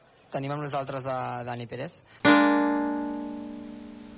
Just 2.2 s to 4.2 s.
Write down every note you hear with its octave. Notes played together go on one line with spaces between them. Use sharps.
G#3 A#3 D4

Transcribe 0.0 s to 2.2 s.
Tenim amb nosaltres a Dani Pérez.